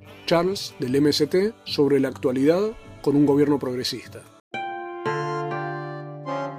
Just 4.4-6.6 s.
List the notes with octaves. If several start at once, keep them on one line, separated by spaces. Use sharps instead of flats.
F4 G5
D3 C6 F6
G4 D5
C3 F3 C#4 C6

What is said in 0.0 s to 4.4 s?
Charles del MST sobre la actualidad con um governo progressista.